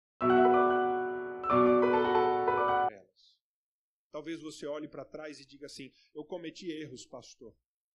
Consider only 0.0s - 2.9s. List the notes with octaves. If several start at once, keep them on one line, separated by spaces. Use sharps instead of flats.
B2 F#3 E5 E6
F#5 F#6
E5 E6
B4 B5
D5 D6
F#5 F#6
E6
B2 F#3 D5 D6
D5 D6
B4 B5
A4 A5
F#4 F#5
A4 A5
B4 B5
D5 D6
F#5 F#6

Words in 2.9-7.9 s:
elas. Talvez você olhe para trás e diga assim: Eu cometi erros, pastor.